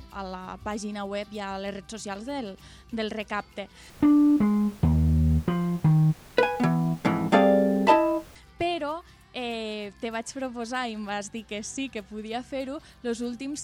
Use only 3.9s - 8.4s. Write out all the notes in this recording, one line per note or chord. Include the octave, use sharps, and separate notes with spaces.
D4
G#3
D#2
F3
D#3
B4 G#5
E3 B3
F2 G#2 E3
G3 C4 G#4 A4 D5 F5
E4 D#5 A5 B5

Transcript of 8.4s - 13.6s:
Però eh, te vaig proposar i em vas dir que sí, que podia fer-ho, els últims